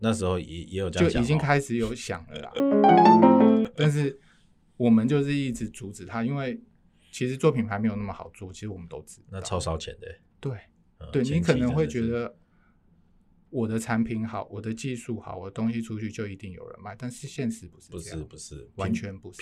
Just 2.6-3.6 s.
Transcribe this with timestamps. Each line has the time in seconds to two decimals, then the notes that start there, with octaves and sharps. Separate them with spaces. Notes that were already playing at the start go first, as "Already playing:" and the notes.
Already playing: C#4
2.71 G#3
2.84 G5
2.88 F3 F#5
2.97 G#5
3.05 A2 A5
3.22 C4 A#5
3.40 A3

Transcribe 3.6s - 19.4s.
但是我们就是一直阻止他，因为。其实做品牌没有那么好做，其实我们都知道。那超烧钱的。对，嗯、对你可能会觉得我的产品好，我的技术好，我的东西出去就一定有人买，但是现实不是这样，不是不是，完全不是。